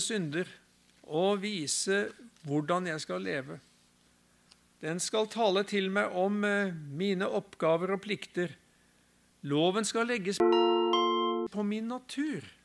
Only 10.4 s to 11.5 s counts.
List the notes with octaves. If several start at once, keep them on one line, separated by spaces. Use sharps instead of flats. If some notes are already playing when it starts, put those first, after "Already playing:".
Already playing: A#3 F4 A4
A#5
C6